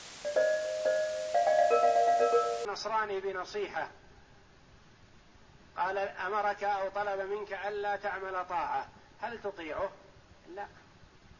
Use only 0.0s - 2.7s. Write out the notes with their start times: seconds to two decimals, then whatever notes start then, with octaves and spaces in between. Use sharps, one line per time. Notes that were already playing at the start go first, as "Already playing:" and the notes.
0.25 D5
0.36 C5 D#5
0.85 C5 D#5
1.34 D5 F5
1.47 D#5 G5
1.59 D5 F5
1.71 A#4 D5
1.83 D5 F5
1.96 D5 F5
2.07 D5 F5
2.20 A#4 D5
2.32 A#4 D5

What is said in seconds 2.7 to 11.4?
نصراني بنصيحة قال أمرك أو طلب منك ألا تعمل طاعة هل تطيعه؟ لا.